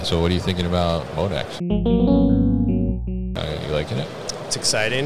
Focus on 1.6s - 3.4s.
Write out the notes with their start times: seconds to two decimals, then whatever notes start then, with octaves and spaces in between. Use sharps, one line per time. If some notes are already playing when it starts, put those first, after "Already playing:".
Already playing: F3
1.70 G#1 G#3
1.86 A#3
1.90 F#3
2.00 B3
2.07 C#4
2.10 G#1 B3
2.29 G#2
2.49 G#1
2.68 F#3
2.87 A#1
3.07 F#3